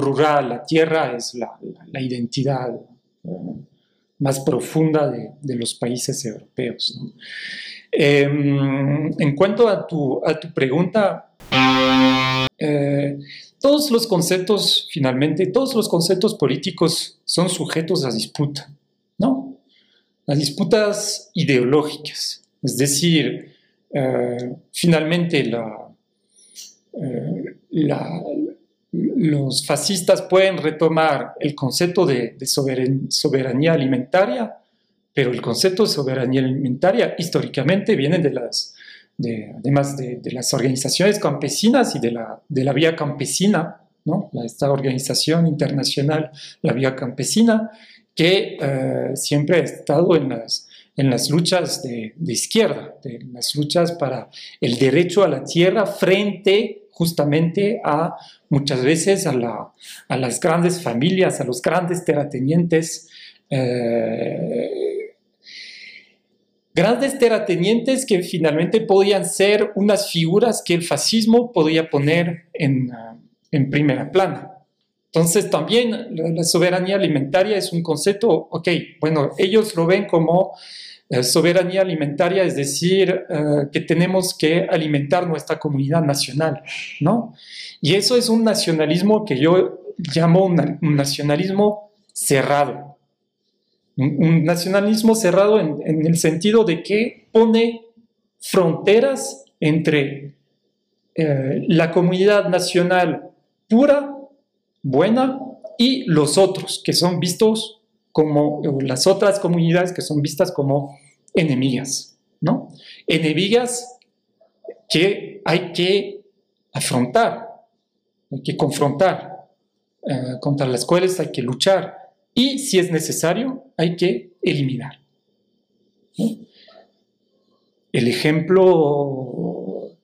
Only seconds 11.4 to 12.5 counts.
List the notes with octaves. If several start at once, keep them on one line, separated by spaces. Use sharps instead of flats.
C3 C4